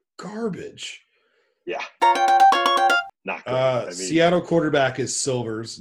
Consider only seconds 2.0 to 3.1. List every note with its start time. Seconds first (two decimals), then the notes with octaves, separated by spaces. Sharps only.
2.02 F4 C#5 A#5
2.15 G5
2.28 G5
2.40 G5
2.52 F4 C#5 C#6
2.66 C#6
2.77 G5
2.90 F5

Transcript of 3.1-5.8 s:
Not good. Uh, I mean, Seattle quarterback is Silvers.